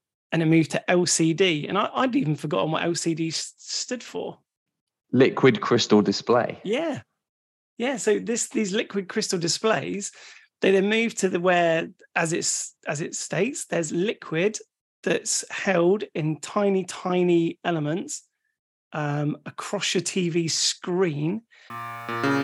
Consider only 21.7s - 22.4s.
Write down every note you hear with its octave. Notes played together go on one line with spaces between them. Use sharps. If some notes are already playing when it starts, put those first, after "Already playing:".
Already playing: A#2
A#2
C#3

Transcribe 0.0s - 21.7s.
and it moved to LCD. And I, would even forgotten what LCD stood for. Liquid crystal display. Yeah. Yeah. So this these liquid crystal displays, they then move to the where, as it's as it states, there's liquid that's held in tiny, tiny elements um, across your TV screen.